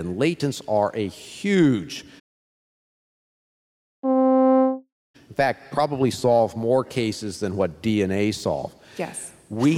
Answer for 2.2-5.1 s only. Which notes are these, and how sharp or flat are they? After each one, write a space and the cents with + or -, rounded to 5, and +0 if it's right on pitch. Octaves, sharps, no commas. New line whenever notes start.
C4 +0